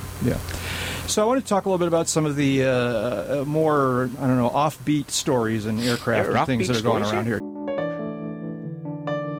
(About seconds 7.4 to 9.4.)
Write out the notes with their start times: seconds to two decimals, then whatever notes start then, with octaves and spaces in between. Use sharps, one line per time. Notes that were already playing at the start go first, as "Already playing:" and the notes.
Already playing: G#3 D4 F#4
7.55 D4
7.68 C#5
7.77 E3 D5
7.99 A3
8.21 E3
8.42 E3
8.64 D3
8.85 D4
9.07 D3 D5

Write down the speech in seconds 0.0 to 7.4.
Yeah. So I want to talk a little bit about some of the uh, uh, more I don't know offbeat stories and aircraft and things that are going around here.